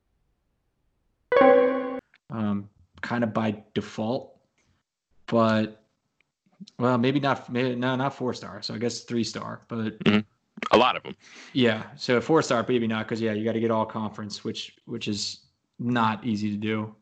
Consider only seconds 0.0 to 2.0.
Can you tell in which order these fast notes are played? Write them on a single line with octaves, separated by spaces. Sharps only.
B4 C#5 C4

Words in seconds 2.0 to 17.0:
um, kind of by default but well, maybe not. Maybe, no, not four star. So I guess three star. But mm-hmm. a lot of them. Yeah. So four star, maybe not, because yeah, you got to get all conference, which which is not easy to do.